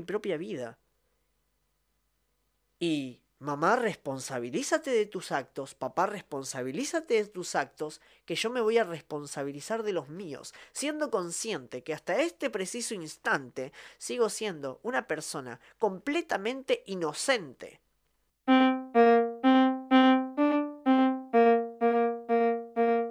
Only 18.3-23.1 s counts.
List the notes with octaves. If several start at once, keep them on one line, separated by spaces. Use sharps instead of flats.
C4
A#3
C4
C4
D4
C4
A#3
A#3
A#3
A#3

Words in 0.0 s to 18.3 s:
propia vida. Y mamá, responsabilízate de tus actos, papá, responsabilízate de tus actos, que yo me voy a responsabilizar de los míos, siendo consciente que hasta este preciso instante sigo siendo una persona completamente inocente.